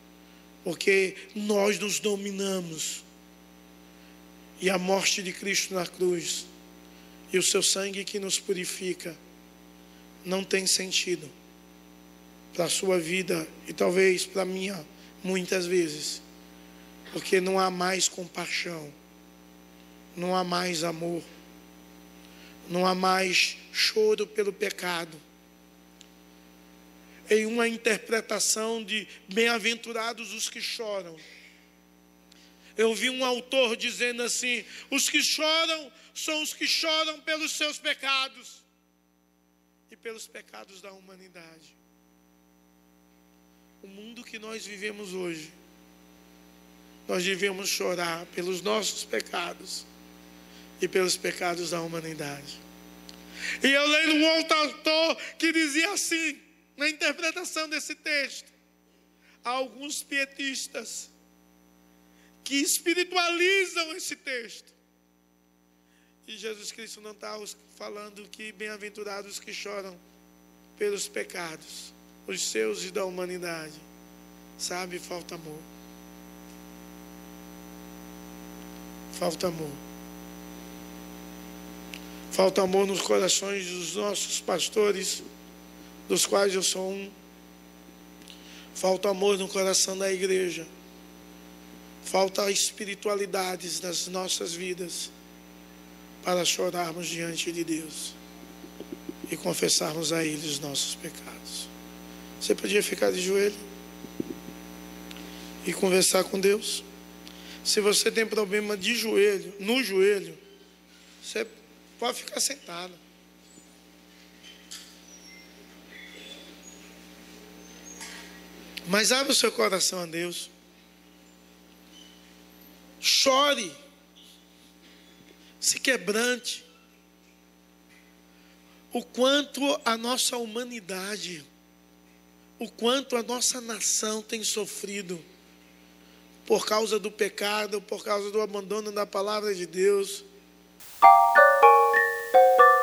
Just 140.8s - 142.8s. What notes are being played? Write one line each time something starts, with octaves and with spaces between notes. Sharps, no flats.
F5 G5 A#5 D6
C#5 D5 D6 F#6 A6
A#4 G#5 C#6 D7
A6 A#6
C5 F#5
B4 D6 A6